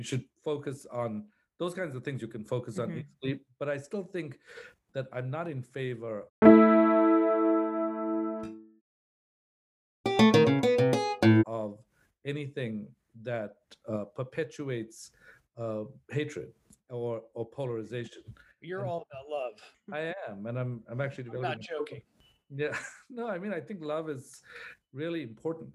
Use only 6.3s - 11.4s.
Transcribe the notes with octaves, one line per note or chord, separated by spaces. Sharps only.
A3 E4
G4
A3
D#3
C#3
B3
C3
G#4
A2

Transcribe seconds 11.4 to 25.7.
of anything that uh, perpetuates uh, hatred or or polarization. You're and all about love. I am, and I'm I'm actually I'm not joking. Yeah, no, I mean I think love is really important,